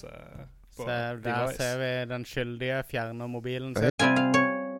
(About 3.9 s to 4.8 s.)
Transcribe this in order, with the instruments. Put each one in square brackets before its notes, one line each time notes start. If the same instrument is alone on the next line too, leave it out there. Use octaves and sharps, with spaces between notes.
[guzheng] C3 G3 C4 F4 G#5
F5
C#5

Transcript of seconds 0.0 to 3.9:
Uh, Se, der device. ser vi den skyldige fjerner mobilen sin.